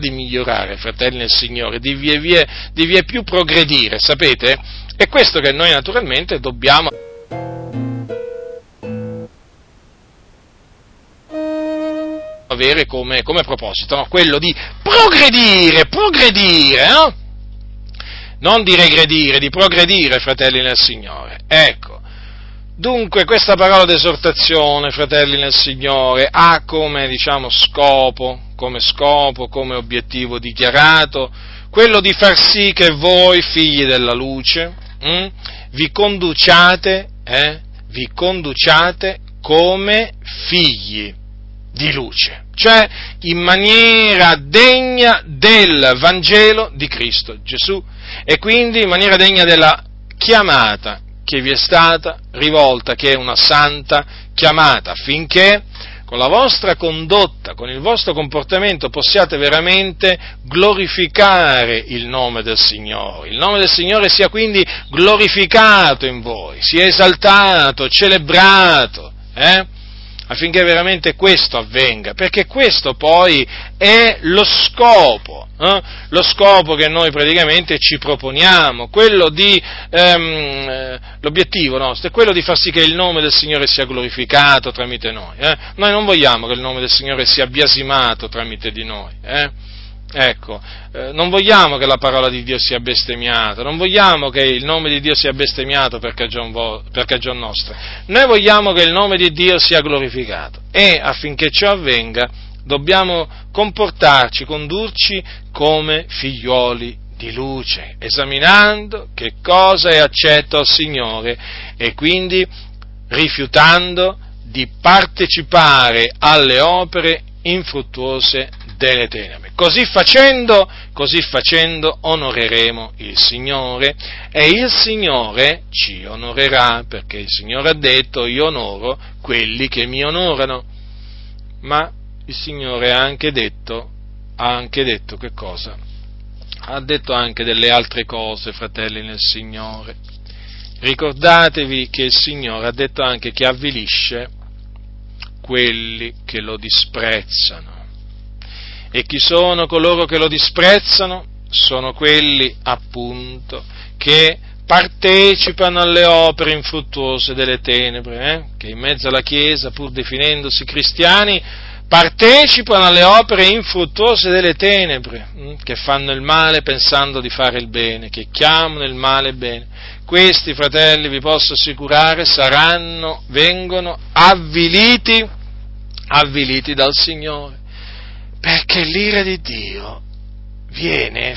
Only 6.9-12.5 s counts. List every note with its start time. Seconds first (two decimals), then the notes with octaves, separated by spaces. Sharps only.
6.91 A#4 C#5
7.31 E2 B2 E4 C5 F5
7.73 A#2 C4 E4
8.09 A#4 B4 E5
8.83 E2 A2 B4 A5
11.31 D#4 D#5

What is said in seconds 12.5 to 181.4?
avere come, come proposito, no? quello di progredire, progredire, no? Non di regredire, di progredire, fratelli nel Signore. Ecco, Dunque questa parola d'esortazione, fratelli nel Signore, ha come diciamo, scopo, come scopo, come obiettivo dichiarato, quello di far sì che voi, figli della luce, hm, vi conduciate, eh, vi conduciate come figli di luce, cioè in maniera degna del Vangelo di Cristo Gesù e quindi in maniera degna della chiamata che vi è stata rivolta, che è una santa chiamata, affinché con la vostra condotta, con il vostro comportamento possiate veramente glorificare il nome del Signore. Il nome del Signore sia quindi glorificato in voi, sia esaltato, celebrato. Eh? Affinché veramente questo avvenga, perché questo poi è lo scopo, eh? lo scopo che noi praticamente ci proponiamo, quello di, ehm, l'obiettivo nostro è quello di far sì che il nome del Signore sia glorificato tramite noi. Eh? Noi non vogliamo che il nome del Signore sia biasimato tramite di noi. Eh? Ecco, eh, non vogliamo che la parola di Dio sia bestemmiata, non vogliamo che il nome di Dio sia bestemmiato per cagion, vo- per cagion nostra. Noi vogliamo che il nome di Dio sia glorificato e affinché ciò avvenga dobbiamo comportarci, condurci come figlioli di luce, esaminando che cosa è accetto al Signore e quindi rifiutando di partecipare alle opere infruttuose delle tenebre. Così facendo, così facendo onoreremo il Signore e il Signore ci onorerà perché il Signore ha detto io onoro quelli che mi onorano. Ma il Signore ha anche detto, ha anche detto che cosa? Ha detto anche delle altre cose, fratelli nel Signore. Ricordatevi che il Signore ha detto anche che avvilisce quelli che lo disprezzano. E chi sono coloro che lo disprezzano? Sono quelli appunto che partecipano alle opere infruttuose delle tenebre, eh? che in mezzo alla Chiesa, pur definendosi cristiani, partecipano alle opere infruttuose delle tenebre, hm? che fanno il male pensando di fare il bene, che chiamano il male bene. questi fratelli, vi posso assicurare, saranno, vengono avviliti, avviliti dal Signore, perché l'ira di Dio viene,